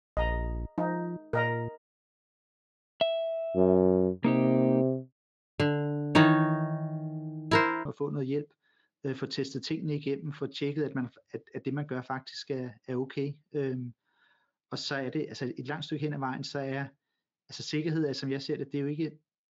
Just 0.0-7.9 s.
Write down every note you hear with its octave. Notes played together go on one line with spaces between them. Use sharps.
A#1 D#5 A#5
F3 D#4
A#2 A#4 D#5 A#5
E5
F#2
C3 A#3 D#4 G4
D3
D#3 E3 D#4 C#5
E4 A#4 C5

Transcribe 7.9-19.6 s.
og få noget hjælp øh, få testet tingene igennem, få tjekket, at, man, at, at det man gør faktisk er, er okay. Øhm, og så er det, altså et langt stykke hen ad vejen, så er, altså sikkerhed er, som jeg ser det, det er jo ikke,